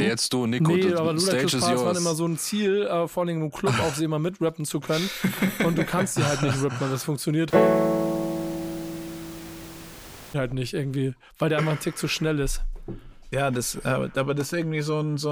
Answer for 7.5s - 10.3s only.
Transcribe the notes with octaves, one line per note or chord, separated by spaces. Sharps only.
E3 F#3 A3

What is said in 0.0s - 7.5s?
jetzt du, Nico. Nee, aber Ludacris Parts waren immer so ein Ziel, äh, vor allem im Club auch sie immer mitrappen zu können. Und du kannst sie halt nicht rappen, das funktioniert